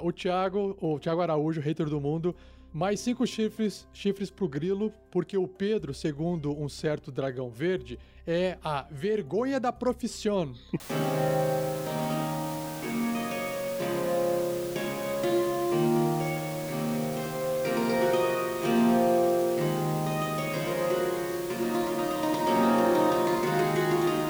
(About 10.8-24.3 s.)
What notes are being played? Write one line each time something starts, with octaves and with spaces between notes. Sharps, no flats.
C3 D#3 G#3 C#4
D#3 A#3 D#4
C#4
D#4
C#3 F#3 A#3 C#5
D#5
C#5
C#3 F3 G#3
C#3 G#3 C#5
F4
D#3 A#3
C#5
C3 D#3 A#3
C5
C3 F3 A#3 A#4
A#4
A#4
F#4
D#5
C3 F3 A#3
D#3 G#3
D#5
D#5
C#5
C#3 F3 G#3 C5
A#4
G#4
F#4
C#3 F#3 A#3 F4
D#4
F4
F4
D#4
D#4
D#4
D#4
C3 F#3 A#3 C#4
D#4
F4
D#4
D#4
F4
D#3 G#3 F#4
G#4
F#4
F4
F4
D#4